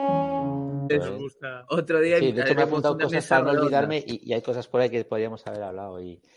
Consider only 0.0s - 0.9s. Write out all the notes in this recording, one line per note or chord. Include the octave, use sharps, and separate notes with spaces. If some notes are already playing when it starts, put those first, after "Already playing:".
Already playing: C#4
E2
C#3
C#3